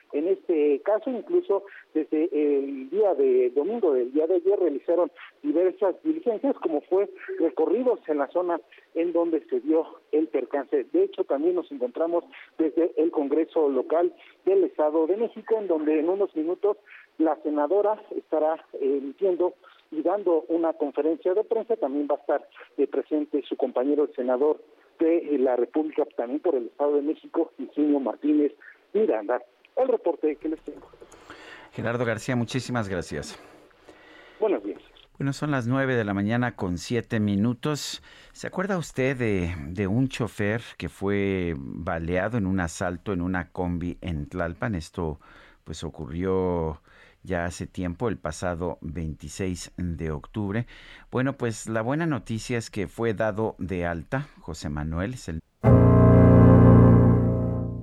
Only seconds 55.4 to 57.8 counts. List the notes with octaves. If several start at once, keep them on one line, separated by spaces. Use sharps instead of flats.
A#1 F2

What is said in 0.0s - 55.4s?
en este caso, incluso desde el día de domingo del día de ayer realizaron diversas diligencias, como fue recorridos en la zona en donde se dio el percance. De hecho, también nos encontramos desde el Congreso local del Estado de México, en donde en unos minutos la senadora estará emitiendo y dando una conferencia de prensa. También va a estar presente su compañero el senador de la República, también por el Estado de México, Ingenio Martínez Miranda el reporte que les tengo. Gerardo García, muchísimas gracias. Buenos días. Bueno, son las nueve de la mañana con siete minutos. ¿Se acuerda usted de, de, un chofer que fue baleado en un asalto en una combi en Tlalpan? Esto pues ocurrió ya hace tiempo, el pasado 26 de octubre. Bueno, pues la buena noticia es que fue dado de alta, José Manuel es el